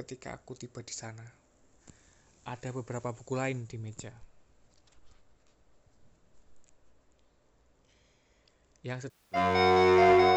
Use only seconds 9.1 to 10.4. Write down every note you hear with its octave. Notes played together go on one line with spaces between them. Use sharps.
F#2 F5
F#5
F#5
F5
F#5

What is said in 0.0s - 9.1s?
ketika aku tiba di sana. Ada beberapa buku lain di meja. Yang